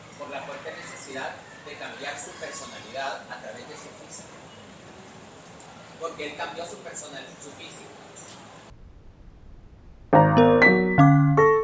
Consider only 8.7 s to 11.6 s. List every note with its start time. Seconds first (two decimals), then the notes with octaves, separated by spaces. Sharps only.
10.13 G#1 A#5
10.37 B3 A#4
10.62 F#3 B6
10.98 D3 C#4 F5 D6
11.37 A4 C#6 A#6